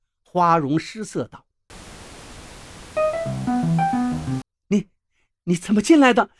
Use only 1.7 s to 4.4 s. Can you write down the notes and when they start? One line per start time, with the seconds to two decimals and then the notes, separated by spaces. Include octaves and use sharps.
2.97 D#5
3.13 E5
3.26 C2
3.47 B3
3.63 E3
3.79 G5
3.93 B3
4.11 D#2
4.27 C3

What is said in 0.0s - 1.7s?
花容失色道